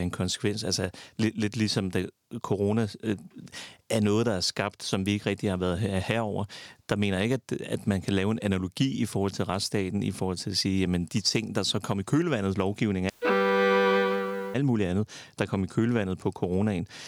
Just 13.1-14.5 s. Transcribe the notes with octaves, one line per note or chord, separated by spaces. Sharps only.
G3 B4